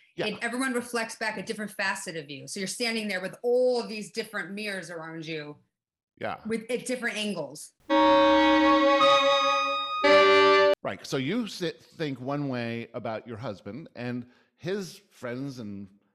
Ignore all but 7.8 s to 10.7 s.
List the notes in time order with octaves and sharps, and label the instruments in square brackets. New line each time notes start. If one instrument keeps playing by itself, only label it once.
[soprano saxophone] C#4 [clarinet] D#4
[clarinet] D#6
[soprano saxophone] D4 [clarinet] G4